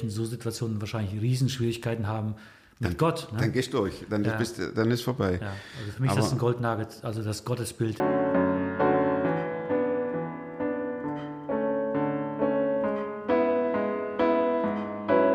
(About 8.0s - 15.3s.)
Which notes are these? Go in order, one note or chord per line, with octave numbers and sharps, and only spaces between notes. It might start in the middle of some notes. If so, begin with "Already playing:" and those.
Already playing: F#2 D3 A3 C#4 F#4
F#2
D3 A3 C#4 F#4
E3
B3 D4
E3
B3 D4
D3
A3 C#4
D3
A3 C#4
G#3
B3 E4
G#3
B3 E4
G#2
F#3 C#4 E4 B4